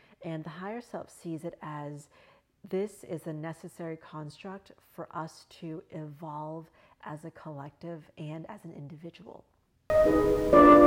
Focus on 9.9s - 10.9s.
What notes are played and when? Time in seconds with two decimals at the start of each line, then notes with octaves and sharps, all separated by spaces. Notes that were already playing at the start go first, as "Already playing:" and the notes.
Already playing: D#5
10.05 D#4 G#4 B4
10.53 D4 F4 B4 D5